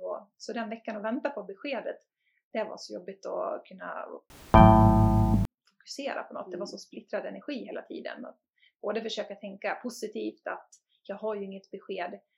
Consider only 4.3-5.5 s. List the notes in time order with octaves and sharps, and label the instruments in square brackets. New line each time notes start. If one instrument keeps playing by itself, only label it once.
[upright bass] G#1 F#3 [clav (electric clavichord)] A2 G5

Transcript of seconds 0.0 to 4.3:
Och, så den veckan att vänta på beskedet, det var så jobbigt att kunna